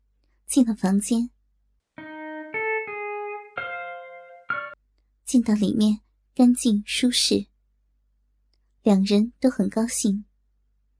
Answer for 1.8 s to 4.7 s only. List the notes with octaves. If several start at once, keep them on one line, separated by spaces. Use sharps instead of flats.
D#4
A4
G#4
C5 F5 F6
D5 C#6 F6